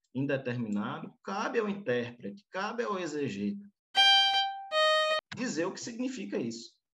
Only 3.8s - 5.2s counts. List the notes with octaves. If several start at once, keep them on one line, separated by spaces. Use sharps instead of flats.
G5
D#5